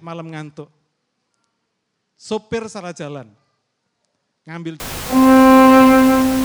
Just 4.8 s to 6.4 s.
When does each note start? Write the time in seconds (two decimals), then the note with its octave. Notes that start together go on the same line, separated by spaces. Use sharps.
5.13 C4